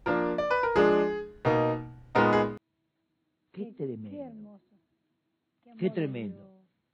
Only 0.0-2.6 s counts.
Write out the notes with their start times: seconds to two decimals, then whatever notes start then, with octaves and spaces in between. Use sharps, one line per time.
0.06 F3 A#3 D4 A#4
0.38 D5
0.50 B4
0.63 A#4
0.75 F3 G#3 D4 G#4
1.45 B2 A#3 D#4
2.15 A#2 G#3 B3 D#4 A#4
2.33 G#4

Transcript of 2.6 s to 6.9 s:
qué Qué tremendo. hermoso. Qué, Qué tremendo.